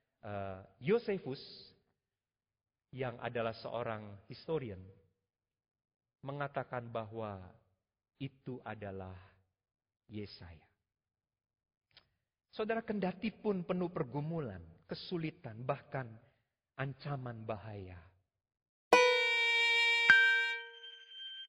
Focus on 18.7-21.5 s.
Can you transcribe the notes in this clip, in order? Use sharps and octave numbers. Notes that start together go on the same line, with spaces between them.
A#4 B4
G6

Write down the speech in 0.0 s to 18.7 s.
uh, Yosefus yang adalah seorang historian mengatakan bahwa itu adalah Yesaya. Saudara kendati pun penuh pergumulan, kesulitan, bahkan ancaman bahaya.